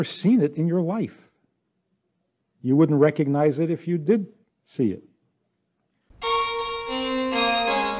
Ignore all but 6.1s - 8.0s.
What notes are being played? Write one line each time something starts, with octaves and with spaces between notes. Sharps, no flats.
A#4 C#6
A#4
C4
A#3 D#6
G#3 C#4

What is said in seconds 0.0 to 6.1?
seen it in your life? You wouldn't recognize it if you did see it.